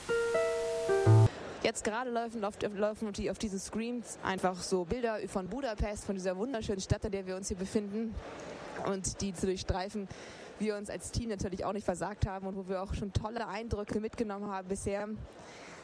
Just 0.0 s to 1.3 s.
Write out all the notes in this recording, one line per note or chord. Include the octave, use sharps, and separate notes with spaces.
A#4
E5
G4
A2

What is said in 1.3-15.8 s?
Jetzt gerade laufen, laufen auf diesen Screens einfach so Bilder von Budapest, von dieser wunderschönen Stadt, in der wir uns hier befinden. Und die zu durchstreifen, wir uns als Team natürlich auch nicht versagt haben und wo wir auch schon tolle Eindrücke mitgenommen haben bisher.